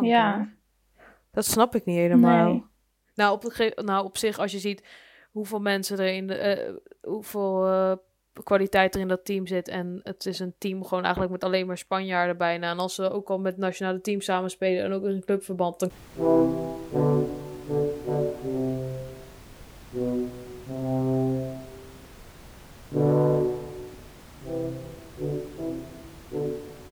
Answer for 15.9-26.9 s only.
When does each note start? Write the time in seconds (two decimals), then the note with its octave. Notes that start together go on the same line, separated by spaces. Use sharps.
16.17 C3 E3
16.92 B2 D3
17.67 B2 D3
18.04 B2 D3
18.43 C3
19.93 B2
20.67 C3
22.92 B2 D3
24.42 C3 E3
25.18 B2 D3
25.55 C3 E3
26.31 B2 D3